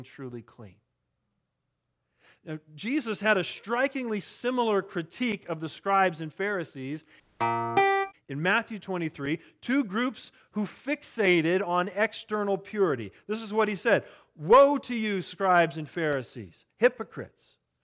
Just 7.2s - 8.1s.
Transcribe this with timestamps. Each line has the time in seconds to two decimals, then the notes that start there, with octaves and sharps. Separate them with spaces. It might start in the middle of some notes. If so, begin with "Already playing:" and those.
7.41 A#2
7.77 G4